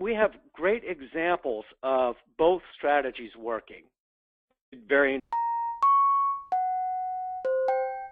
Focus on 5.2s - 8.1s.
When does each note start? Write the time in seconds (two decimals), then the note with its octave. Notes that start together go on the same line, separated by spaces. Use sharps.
5.33 A#5
5.83 C#6
6.52 F#5
7.45 C5
7.68 G5